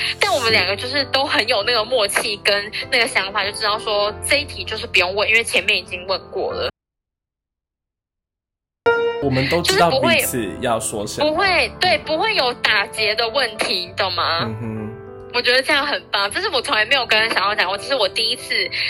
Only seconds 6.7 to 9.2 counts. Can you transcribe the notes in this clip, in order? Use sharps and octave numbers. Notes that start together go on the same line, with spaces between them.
A#4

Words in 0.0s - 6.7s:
但我们两个就是都很有那个默契跟那个想法，就知道说这一题就是不用问，因为前面已经问过了。